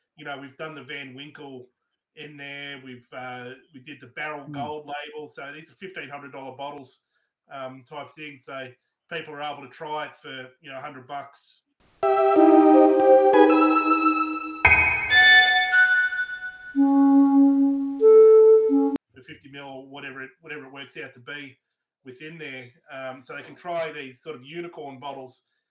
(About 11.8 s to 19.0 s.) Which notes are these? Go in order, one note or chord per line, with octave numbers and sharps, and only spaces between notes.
G4 E5
D#4 E4 G4
C5
G4
D#4 G#4 B4 G#5
E6
C7 C#7 D#7
F#5 A6
F#6
C#4
A4
C#4